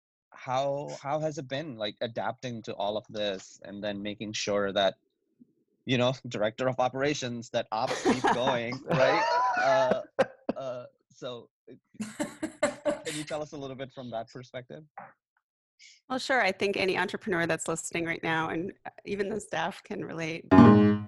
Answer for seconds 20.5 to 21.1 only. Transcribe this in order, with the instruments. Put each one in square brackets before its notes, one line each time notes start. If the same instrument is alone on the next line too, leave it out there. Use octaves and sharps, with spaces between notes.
[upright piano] F#2
A#2
G#2